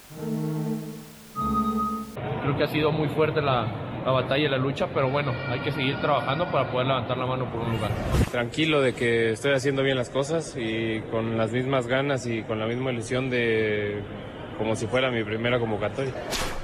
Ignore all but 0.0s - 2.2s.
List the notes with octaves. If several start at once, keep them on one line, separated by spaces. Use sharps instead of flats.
D#3 A3
C#2 A3 D#6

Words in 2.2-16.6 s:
creo que ha sido muy fuerte la, la batalla y la lucha, pero bueno, hay que seguir trabajando para poder levantar la mano por un lugar. Tranquilo de que estoy haciendo bien las cosas y con las mismas ganas y con la misma ilusión de como si fuera mi primera convocatoria.